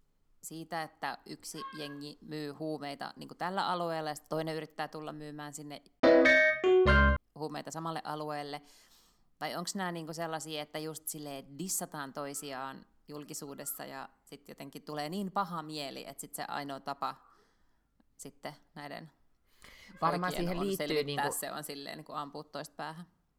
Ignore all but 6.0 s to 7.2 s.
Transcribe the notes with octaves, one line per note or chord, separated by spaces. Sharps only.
C4 E4 B4 C#5 D#5 E5
D#5 G6 A6 A#6 C#7
F#4
C#2 D5 C6 F6 G6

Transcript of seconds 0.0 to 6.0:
siitä, että yksi jengi myy huumeita niin tällä alueella ja toinen yrittää tulla myymään sinne